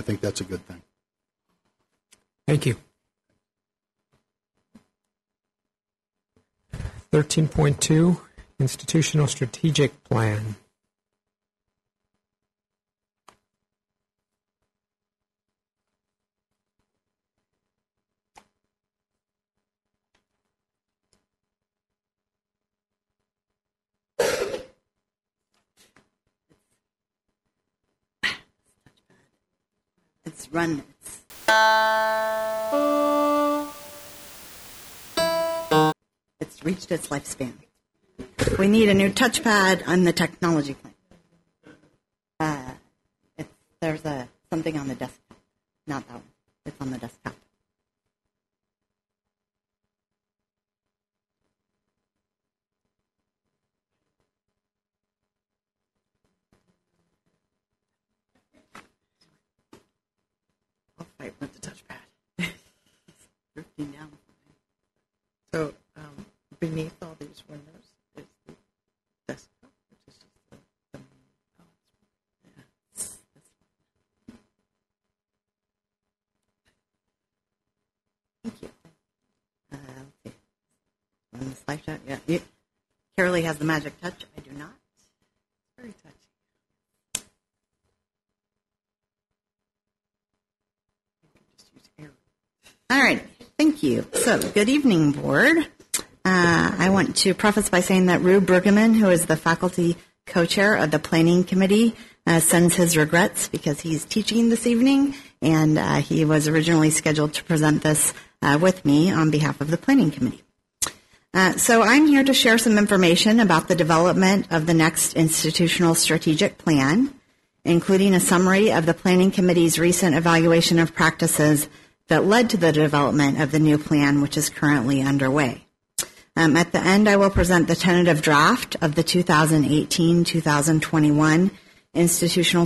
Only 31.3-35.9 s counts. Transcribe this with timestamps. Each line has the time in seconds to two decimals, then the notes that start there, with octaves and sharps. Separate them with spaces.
31.48 A3
32.73 D4
35.17 E4
35.72 D#3